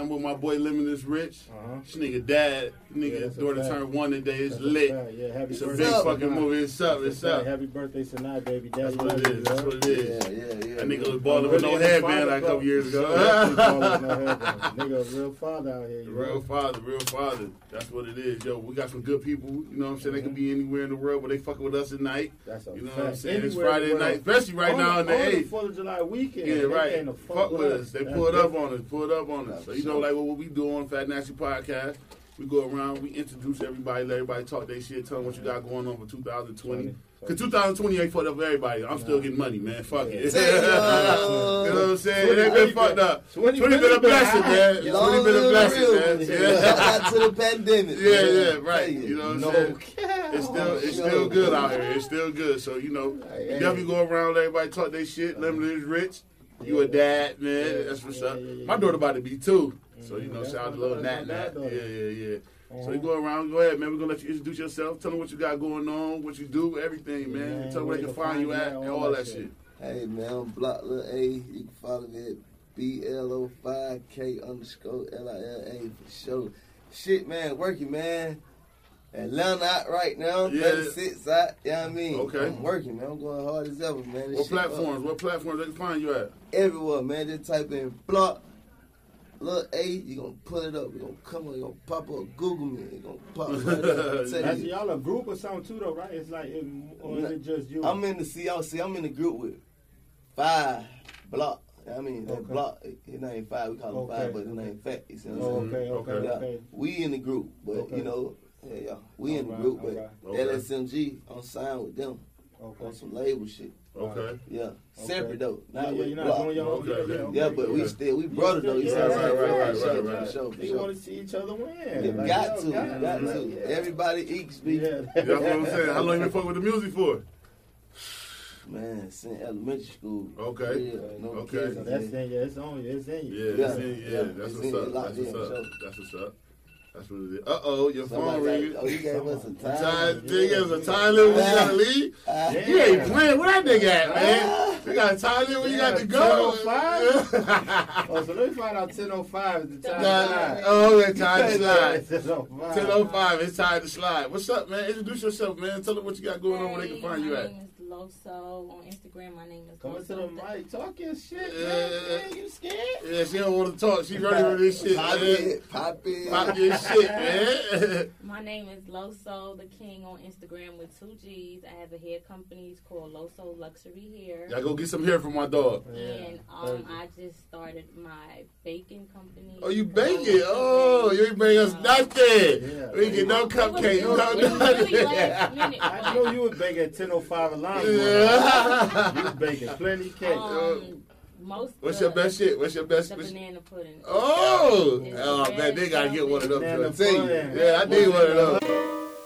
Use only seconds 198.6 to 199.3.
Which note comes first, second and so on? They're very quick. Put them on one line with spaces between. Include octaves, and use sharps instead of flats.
D#4 B4 D5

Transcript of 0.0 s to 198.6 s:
I'm with my boy Limitless Rich. Uh-huh. This nigga dad, nigga that's a daughter turned one today. It's That's lit. Yeah, happy It's a birthday. big fucking movie. It's up. It's That's up. Happy birthday tonight, baby. That's what it is. love is. you, That's what it is. Yeah, yeah, yeah. That nigga was balling with no headband like a couple years ago. Definitely balling with no headband. Nigga, real father out here. Real father, real father. That's what it is. Yo, we got some good people. You know what I'm saying? They could be anywhere in the world, but they fucking with us at night. That's a You know fact. what I'm saying? It's Anywhere in Friday night, especially right On now in the on 8th. Fourth of July weekend. Yeah, right. Fuck with us. They pulled up on us. Pulled up on us. So you know, like what we do on Fat Nasty Podcast. We go around, we introduce everybody, let everybody talk their shit, tell them what you got going on for 2020. Because 2020 ain't fucked up for everybody. I'm still getting money, man. Fuck it. you uh, know what I'm saying? It ain't been fucked up. 20 20 been a blessing, man. 20 Long been a blessing, man. Shout Yeah, out to the pandemic. yeah, yeah, right. You know what I'm saying? It's still it's still good out here. It's still good. So you know, you definitely go around, let everybody talk their shit. Limited is rich. You a dad, man. That's what's up. My daughter about to be two. So you know, That's shout out to my little daughter, Nat Nat. Yeah, yeah, yeah. So Uh-huh. you go around, go ahead, man. We're gonna let you introduce yourself. Tell them what you got going on, what you do, everything, man. Yeah, Tell them where they can find you at, and all that shit. Hey man, I'm Block Lil A. You can follow me at BLO5K underscore LILA for sure. Shit man, working man. Atlanta out right now, Yeah. 36 out, you know what I mean? Okay. I'm working, man. I'm going hard as ever, man. This What shit platforms? What platforms they can find you at? Everywhere, man. Just type in Block Lil A, you gonna pull it up. you gonna come on, you gonna pop up. Google me. you gonna pop right up. Tell That's you. y'all a group or something too, though, right? It's like, it, or is it just you? I'm in the see, I see, I'm in the group with five block. I mean, that Okay. block, his name five. We call him Okay, five, but his okay. name fat. You see what I'm Oh, saying? okay, okay, Okay. Yeah, okay. we in the group, but Okay. you know, yeah, yeah, we in the Alright, group, but alright. Okay. LSMG on sign with them on some label shit. Okay. Yeah, separate though, Yeah, not yeah, with you're not block. doing your own Okay, thing. okay. Yeah, but we Okay. still we brother though. You see Yeah, what I'm saying? right, right, For right, sure, right, for right. sure, for They sure. want to see each other win. You Like, got yo, to, you God, got like, to. yeah. Everybody eats me. Yeah. That's what I'm saying. How long you been fucking with the music for? Man, since elementary school. Okay. Yeah, no Okay. kids So in that's there. in you. It's on you. It's in you. Yeah, Yeah, that's it. yeah, yeah, that's it's what's in, up. it's locked That's what's in, up. so. That's what's up. That's what it is. Uh oh, your phone ringing. oh, you gave us a Time, time. nigga, it was a time limit when you gotta leave. Ah. You ain't playing. Where that nigga at, man? You got a time limit when you got to go. 10:05? Oh, so let me find out 10.05 is the time Nah, slide. oh, okay, time to slide. 10:05. 10.05, it's time to slide. What's up, man? Introduce yourself, man. Tell them what you got going on, where they can find you my at. Name is Loso. On Instagram, my name is Come into Loso. the mic. Talk your shit, Yeah. man. Man, You scared? Yeah, she don't want to talk. She ready for this shit, Pop man. it, pop it. Pop this shit, man. My name is Loso the King on Instagram with two G's. I have a hair company. It's called Loso Luxury Hair. Y'all go get some hair from my dog. And um, I just started my baking company. Oh, you baking? Oh, you ain't bring us nothing. Yeah. We ain't get no It was- cupcakes. it No it nothing. really last minute, I know you was baking at 10.05 alarm. Yeah. You was baking plenty cake. Um, most What's your best shit? What's your best? The banana pudding. Oh, It's oh man, they gotta get one of them. Banana I tell pudding. Yeah, I need one of those.